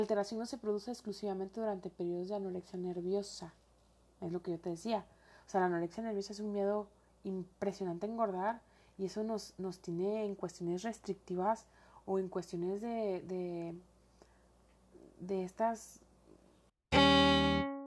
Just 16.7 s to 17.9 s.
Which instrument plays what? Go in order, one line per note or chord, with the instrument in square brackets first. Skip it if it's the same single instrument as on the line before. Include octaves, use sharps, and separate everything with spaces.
[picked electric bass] D#2 G3 [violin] C#4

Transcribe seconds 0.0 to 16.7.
alteración no se produce exclusivamente durante periodos de anorexia nerviosa. Es lo que yo te decía. O sea, la anorexia nerviosa es un miedo impresionante a engordar y eso nos, nos tiene en cuestiones restrictivas o en cuestiones de, de, de estas